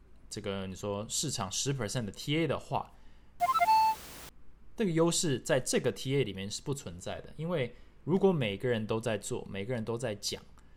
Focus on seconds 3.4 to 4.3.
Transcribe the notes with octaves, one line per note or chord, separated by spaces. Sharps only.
F5
C6
E6
F5
A5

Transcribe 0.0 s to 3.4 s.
这个，你说市场十 percent 的 TA 的话，